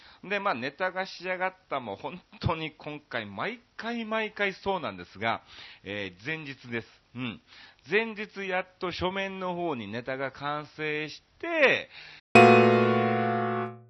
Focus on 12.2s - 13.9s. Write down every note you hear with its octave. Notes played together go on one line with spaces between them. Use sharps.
A#2 A3 F#4 B4 F5 D#7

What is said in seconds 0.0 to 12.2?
で、まあ、ネタが仕上がったも本当に今回毎回毎回そうなんですが、えー、前日です。うん。前日やっと書面の方にネタが完成して、